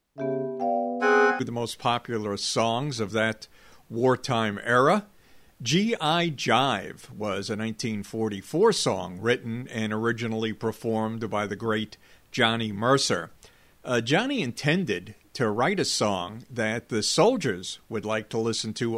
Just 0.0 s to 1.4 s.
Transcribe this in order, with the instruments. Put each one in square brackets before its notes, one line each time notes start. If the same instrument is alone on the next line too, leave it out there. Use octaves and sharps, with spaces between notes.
[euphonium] C#3 [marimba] B3 G4 E5
[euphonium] B3 [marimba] D5 F5 G5
[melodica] C4 F#5 G#5 [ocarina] G#4